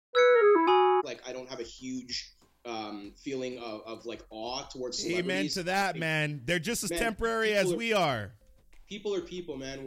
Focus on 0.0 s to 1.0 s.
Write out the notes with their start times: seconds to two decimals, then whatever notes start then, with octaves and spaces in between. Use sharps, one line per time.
0.15 B4 E6 G#6 C#7
0.36 A#4
0.41 G#4
0.56 E4
0.67 F#4 G#5 B5 D#6